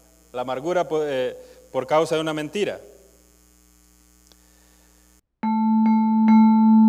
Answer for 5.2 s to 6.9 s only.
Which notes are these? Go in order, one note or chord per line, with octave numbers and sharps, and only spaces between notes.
A3
A3
A3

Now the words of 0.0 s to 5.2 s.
La amargura por, eh, por causa de una mentira.